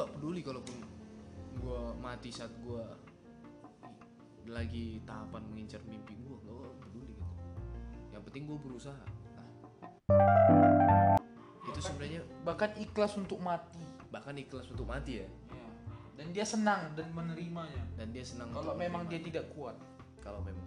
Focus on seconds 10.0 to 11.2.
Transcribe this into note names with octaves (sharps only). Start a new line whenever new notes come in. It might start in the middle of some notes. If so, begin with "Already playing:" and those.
G2 D5
G5
F5
E5
E3 B3 D4
F5
G5
G2 A5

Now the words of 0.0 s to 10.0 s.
gak peduli kalaupun gue mati saat gue lagi tahapan mengincar mimpi gue gak peduli gitu. Yang penting gue berusaha. Nah,